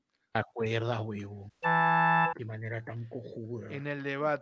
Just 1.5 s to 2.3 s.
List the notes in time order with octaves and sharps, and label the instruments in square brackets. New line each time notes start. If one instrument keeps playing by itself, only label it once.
[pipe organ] E3 A5